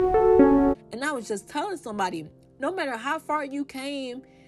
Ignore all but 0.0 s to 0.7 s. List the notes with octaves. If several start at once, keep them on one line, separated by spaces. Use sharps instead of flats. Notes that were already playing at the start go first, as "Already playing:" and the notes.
Already playing: F#4
A4
C#4